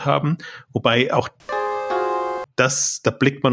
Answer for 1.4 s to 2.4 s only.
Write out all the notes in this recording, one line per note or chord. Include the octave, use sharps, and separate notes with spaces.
G#4 C5 D5
F4 F#4 G#4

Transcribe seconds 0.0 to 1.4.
haben. Wobei auch